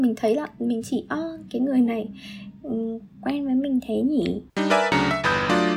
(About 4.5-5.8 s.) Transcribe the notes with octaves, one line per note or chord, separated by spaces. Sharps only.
G3 D4 D#4
A#4 B4 D5 E5 G#5
D2 C#3 F#3 D4 A#5 C#7
E5
G1 E2 B4 D#6 G6
F#3 A3 D4 F4 D5